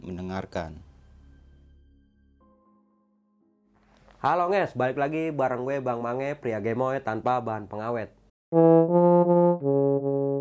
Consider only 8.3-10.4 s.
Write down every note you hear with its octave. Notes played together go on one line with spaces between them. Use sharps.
E3
F3
F3
C#3
C#3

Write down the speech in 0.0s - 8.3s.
mendengarkan. Halo nges, balik lagi bareng gue Bang Mange, pria gemoy tanpa bahan pengawet.